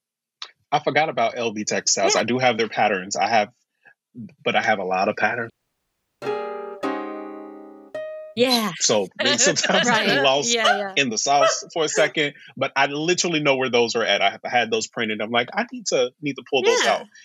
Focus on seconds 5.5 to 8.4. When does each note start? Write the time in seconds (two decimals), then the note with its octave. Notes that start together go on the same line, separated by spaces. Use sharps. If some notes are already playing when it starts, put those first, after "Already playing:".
6.22 G3 A#3 G4 G#4
6.83 G#3 C#4 D#4 G4 C5 F#5
7.94 D#5